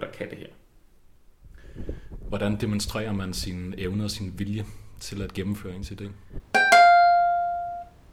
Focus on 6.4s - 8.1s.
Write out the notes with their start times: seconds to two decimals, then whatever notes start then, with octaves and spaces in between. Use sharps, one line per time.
6.54 G5
6.72 F5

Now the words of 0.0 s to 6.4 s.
der kan det her. Hvordan demonstrerer man sine evner og sin vilje til at gennemføre en idé?